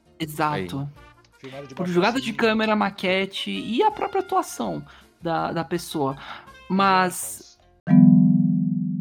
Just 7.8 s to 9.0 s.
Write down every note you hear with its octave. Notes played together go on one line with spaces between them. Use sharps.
D#3 F3 G3 B3